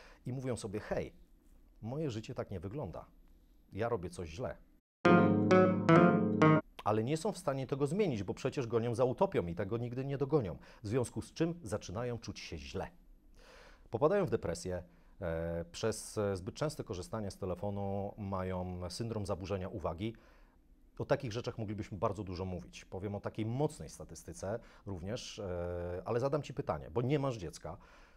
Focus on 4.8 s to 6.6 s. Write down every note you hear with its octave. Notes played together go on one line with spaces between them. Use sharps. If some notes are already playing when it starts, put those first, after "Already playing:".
G#2 D#3 F3 F#3 A3 C4
F#3
E3
G#2 D#3 F3 F#3 A3 C4
D#3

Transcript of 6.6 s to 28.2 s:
Ale nie są w stanie tego zmienić, bo przecież gonią za utopią i tego nigdy nie dogonią. W związku z czym zaczynają czuć się źle. Popadają w depresję, e, przez zbyt częste korzystanie z telefonu mają syndrom zaburzenia uwagi, o takich rzeczach moglibyśmy bardzo dużo mówić. Powiem o takiej mocnej statystyce również, e, ale zadam Ci pytanie, bo nie masz dziecka.